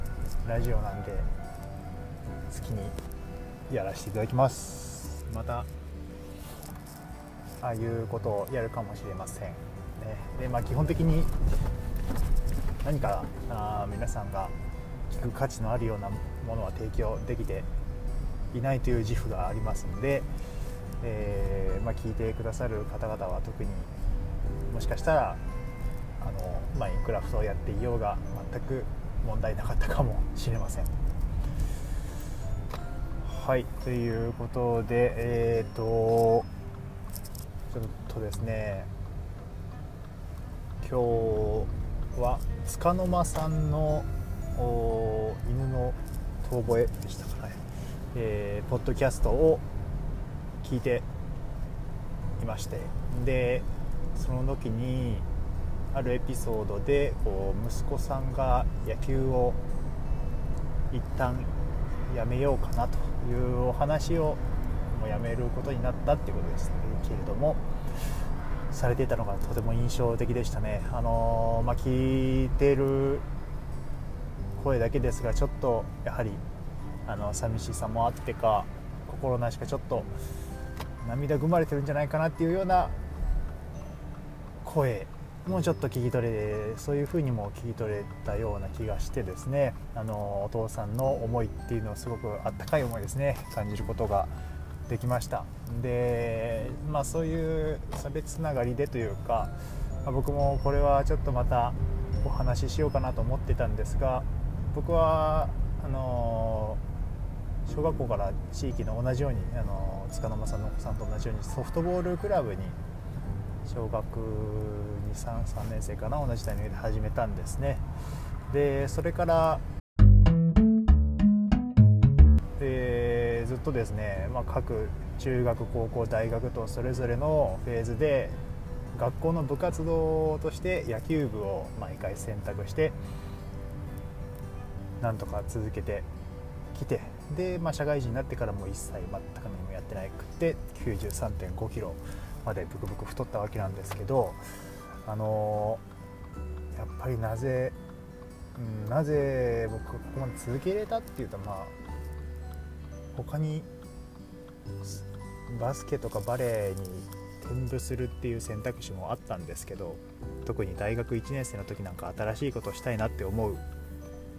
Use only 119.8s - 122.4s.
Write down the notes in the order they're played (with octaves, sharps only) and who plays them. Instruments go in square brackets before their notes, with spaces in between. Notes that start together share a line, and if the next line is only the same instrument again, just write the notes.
[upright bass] G1
E3
A3
D2
G#3
B3
G#2
C#3
D2